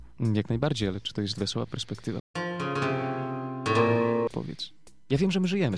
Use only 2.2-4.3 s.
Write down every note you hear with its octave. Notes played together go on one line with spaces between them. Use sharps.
F3
C#3
C#3
C3
A2
A#2